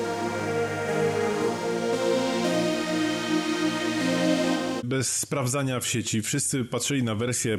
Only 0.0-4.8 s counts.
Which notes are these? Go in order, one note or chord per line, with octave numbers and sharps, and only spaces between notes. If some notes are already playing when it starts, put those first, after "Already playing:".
Already playing: G#2 F3 A#3 A#4
G#2 D#3
G#3 G#4
A#2 F3 A#3 A#4
C4 C5
A#2 F3 D#4 D#5
A#2 F3
C4 C5
A#2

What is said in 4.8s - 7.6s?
bez sprawdzania w sieci, wszyscy patrzyli na wersję